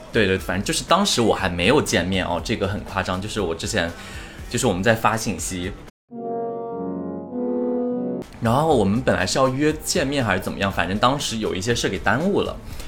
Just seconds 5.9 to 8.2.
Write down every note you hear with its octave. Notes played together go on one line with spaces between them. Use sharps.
C#2 B2 F#3 A#3
F#2 C#3 F3 G#3
F2 F3 G#3 B3
C#2 B2 F#3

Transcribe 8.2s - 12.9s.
然后我们本来是要约见面还是怎么样，反正当时有一些事给耽误了，